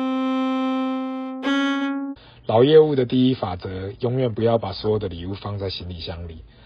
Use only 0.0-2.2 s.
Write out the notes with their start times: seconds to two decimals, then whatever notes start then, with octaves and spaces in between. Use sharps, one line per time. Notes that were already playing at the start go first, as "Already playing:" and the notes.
Already playing: C4
1.43 C#4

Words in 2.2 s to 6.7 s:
老业务的第一法则，永远不要把所有的礼物放在行李箱里。